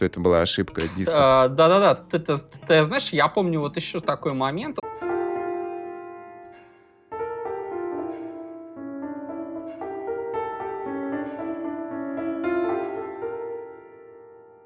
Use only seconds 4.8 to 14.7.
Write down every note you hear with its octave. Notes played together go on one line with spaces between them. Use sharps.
A4
F4
G4
F4
A4
A#4
G4
F4
D4
E4
C#4
D4
E4
E4
G4
A#4
A4
G4
C#4
D4
E4
D4
C#4
E4
F4
A4
G4
A4
A#4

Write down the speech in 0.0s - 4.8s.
это была ошибка диска. А, да-да-да, ты, ты, ты знаешь, я помню вот еще такой момент